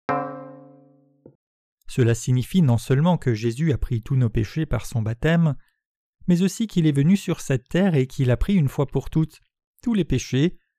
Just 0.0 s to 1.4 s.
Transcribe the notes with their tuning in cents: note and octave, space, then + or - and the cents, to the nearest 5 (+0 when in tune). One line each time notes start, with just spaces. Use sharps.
D3 -45 C4 +0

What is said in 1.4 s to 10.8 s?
Cela signifie non seulement que Jésus a pris tous nos péchés par son baptême, mais aussi qu'il est venu sur cette terre et qu'il a pris une fois pour toutes tous les péchés